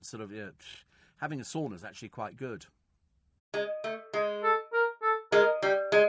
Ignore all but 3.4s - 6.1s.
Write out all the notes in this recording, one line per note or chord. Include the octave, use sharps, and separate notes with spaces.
G#3
A3
G#3
A4
A#4
A4
G#3 A#4
G3
G#3